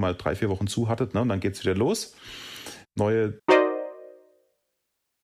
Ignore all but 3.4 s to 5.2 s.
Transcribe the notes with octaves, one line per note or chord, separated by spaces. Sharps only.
D#4 F#4 A#4 C5 D5 D#5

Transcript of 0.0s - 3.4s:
mal drei, vier Wochen zu hattet, ne? Und dann geht's wieder los. Neue